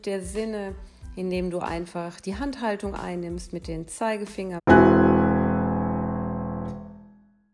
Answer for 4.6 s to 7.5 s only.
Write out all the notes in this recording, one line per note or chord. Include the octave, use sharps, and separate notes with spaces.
E1 C4 E4 F#4 G#5 F#6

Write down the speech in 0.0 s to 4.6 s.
der Sinne, indem du einfach die Handhaltung einnimmst mit den Zeigefinger,